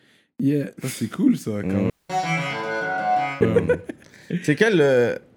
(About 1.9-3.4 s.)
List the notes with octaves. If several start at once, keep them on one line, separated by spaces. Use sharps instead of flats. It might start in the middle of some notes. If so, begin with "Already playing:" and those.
F#3
E3
C#3
A2
A2
F#2
G#2
C#3